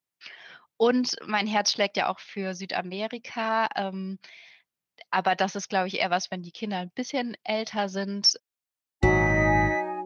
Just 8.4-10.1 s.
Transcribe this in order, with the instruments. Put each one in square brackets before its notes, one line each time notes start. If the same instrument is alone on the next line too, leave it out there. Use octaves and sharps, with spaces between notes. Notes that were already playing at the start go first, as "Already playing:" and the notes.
[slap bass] G#1 A#2 [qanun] F#3 [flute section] D#4 G#5 [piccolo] B6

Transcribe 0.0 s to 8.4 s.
Und mein Herz schlägt ja auch für Südamerika. Ähm, aber das ist, glaube ich, eher was, wenn die Kinder ein bisschen älter sind.